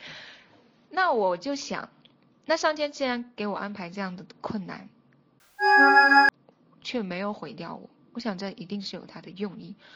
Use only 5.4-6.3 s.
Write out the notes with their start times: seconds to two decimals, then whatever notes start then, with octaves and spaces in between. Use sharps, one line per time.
5.60 G4 G#5 G#6
5.75 C#4
5.91 C#4
6.07 C#4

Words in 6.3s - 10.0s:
却没有毁掉我，我想这一定是有他的用意，